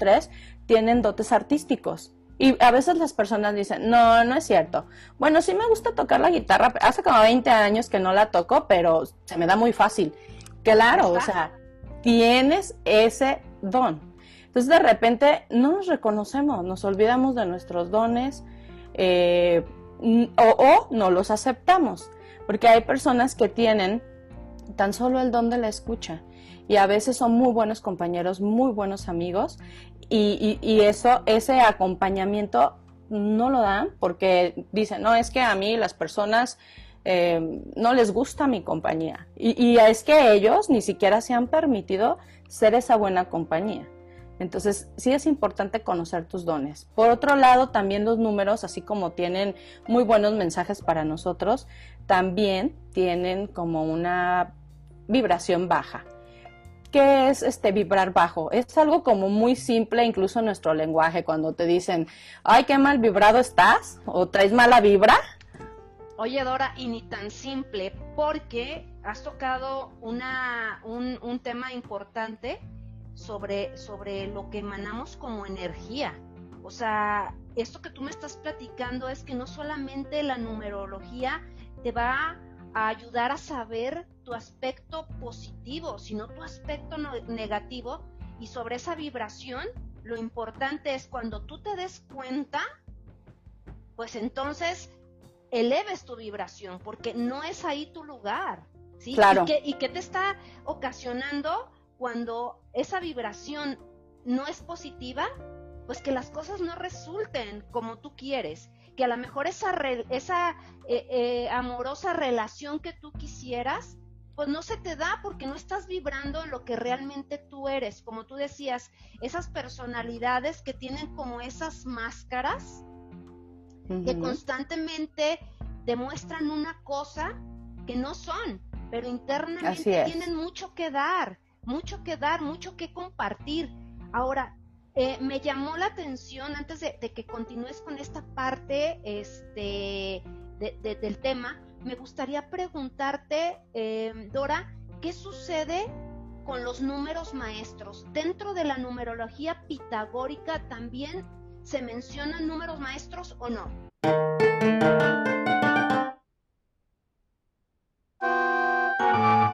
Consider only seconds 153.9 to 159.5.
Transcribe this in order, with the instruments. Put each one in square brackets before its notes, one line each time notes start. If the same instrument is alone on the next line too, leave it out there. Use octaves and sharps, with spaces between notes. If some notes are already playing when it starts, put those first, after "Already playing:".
[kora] D#3
A4
A3
D#3
D4
C5
F#5
D4
G5
C4
[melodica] B3 F4 F#4 [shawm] G5
[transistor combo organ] A#3 F#4 [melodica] C4 [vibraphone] G#5
[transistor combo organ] A2 D6 [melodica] F#5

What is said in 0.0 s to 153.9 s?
3 tienen dotes artísticos. Y a veces las personas dicen, no, no es cierto. Bueno, sí me gusta tocar la guitarra. Hace como 20 años que no la toco, pero se me da muy fácil. Claro, o sea, tienes ese don. Entonces de repente no nos reconocemos, nos olvidamos de nuestros dones eh, o, no los aceptamos, porque hay personas que tienen tan solo el don de la escucha y a veces son muy buenos compañeros, muy buenos amigos y, y eso, ese acompañamiento no lo dan porque dicen, no, es que a mí las personas eh, no les gusta mi compañía. Y, es que ellos ni siquiera se han permitido ser esa buena compañía. Entonces, sí es importante conocer tus dones. Por otro lado, también los números, así como tienen muy buenos mensajes para nosotros, también tienen como una vibración baja. ¿Qué es este vibrar bajo? Es algo como muy simple, incluso en nuestro lenguaje, cuando te dicen, ay, qué mal vibrado estás, o traes mala vibra, Oye, Dora, y ni tan simple, porque has tocado una, un, tema importante sobre, sobre lo que emanamos como energía. O sea, esto que tú me estás platicando es que no solamente la numerología te va a ayudar a saber tu aspecto positivo, sino tu aspecto negativo. Y sobre esa vibración, lo importante es cuando tú te des cuenta, pues entonces eleves tu vibración, porque no es ahí tu lugar. ¿sí? Claro. ¿Y qué, te está ocasionando cuando esa vibración no es positiva? Pues que las cosas no resulten como tú quieres, que a lo mejor esa, esa eh, eh, amorosa relación que tú quisieras, pues no se te da porque no estás vibrando en lo que realmente tú eres. Como tú decías, esas personalidades que tienen como esas máscaras, que constantemente demuestran una cosa que no son, pero internamente tienen mucho que dar, mucho que dar, mucho que compartir. Ahora, eh, me llamó la atención antes de, que continúes con esta parte este, del tema, me gustaría preguntarte, eh, Dora, ¿qué sucede con los números maestros? Dentro de la numerología pitagórica también se mencionan números maestros o no?